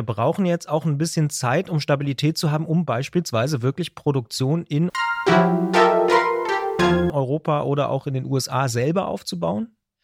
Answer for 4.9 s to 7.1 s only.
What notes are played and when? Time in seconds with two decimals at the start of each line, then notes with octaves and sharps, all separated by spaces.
4.95 A#5 C6 F6
5.26 F3 F#3 E4 F#4 G4
5.73 F4 G4 A4 A#4 D#5 E5
6.08 F4 A#4 B4 C6
6.45 G4 A4
6.79 E2 F3 F4 C5 G#6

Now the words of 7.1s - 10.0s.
Europa oder auch in den USA selber aufzubauen?